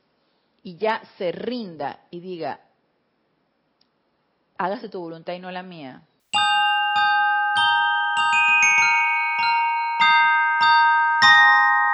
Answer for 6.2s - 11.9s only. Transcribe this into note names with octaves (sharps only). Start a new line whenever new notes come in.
G#5 D#6 G6 F7
G#5 D#6 G6
A#5 D#6 G6 G7
A#5 D#6 G6 F7
D#7
D#7
C#7
A#5 F6 C#7
A#5 F6
A#5 D#6 G6 C7
A#5 D#6 G6
G#5 C6 D#6 A#6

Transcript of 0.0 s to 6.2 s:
y ya se rinda y diga, hágase tu voluntad y no la mía,